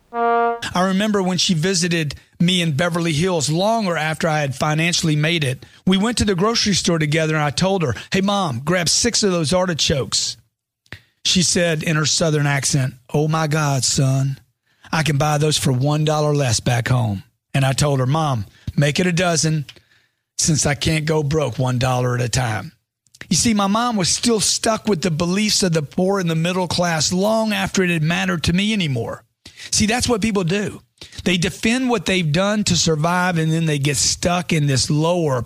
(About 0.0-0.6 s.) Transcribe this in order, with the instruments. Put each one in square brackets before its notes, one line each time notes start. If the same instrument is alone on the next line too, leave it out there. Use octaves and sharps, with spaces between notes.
[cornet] A#3